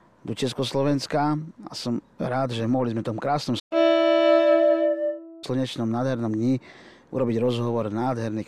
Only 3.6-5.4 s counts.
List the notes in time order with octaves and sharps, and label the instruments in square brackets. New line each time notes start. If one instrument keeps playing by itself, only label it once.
[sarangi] E4 [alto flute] D5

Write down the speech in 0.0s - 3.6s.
do Československa. A som rád, že mohli sme v tom krásnom,